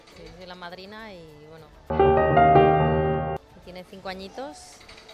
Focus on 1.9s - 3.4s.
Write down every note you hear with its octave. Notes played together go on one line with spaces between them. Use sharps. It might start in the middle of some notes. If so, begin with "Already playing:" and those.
Already playing: D#2
G4
D#2
D#5
D#3
F5
D#3 G4
D#2
D#2